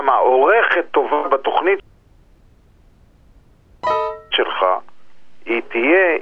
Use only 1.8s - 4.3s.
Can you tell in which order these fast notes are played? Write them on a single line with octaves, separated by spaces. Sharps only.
B5 D#5 A4